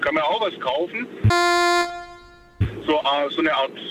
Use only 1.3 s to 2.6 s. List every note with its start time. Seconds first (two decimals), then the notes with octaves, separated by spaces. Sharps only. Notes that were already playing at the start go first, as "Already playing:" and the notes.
Already playing: F4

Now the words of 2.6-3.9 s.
so, äh, so eine Art,